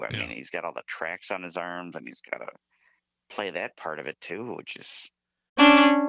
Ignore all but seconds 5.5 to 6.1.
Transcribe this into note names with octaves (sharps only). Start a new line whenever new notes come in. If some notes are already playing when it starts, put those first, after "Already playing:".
C#4 D4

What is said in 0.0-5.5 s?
I Yeah. mean, he's got all the tracks on his arms, and he's got to play that part of it too, which is